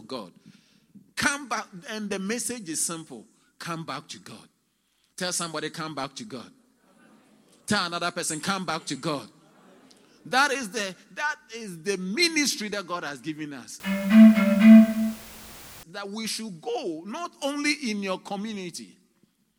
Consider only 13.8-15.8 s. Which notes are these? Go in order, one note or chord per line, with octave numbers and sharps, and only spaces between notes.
G3
A3
G3
A3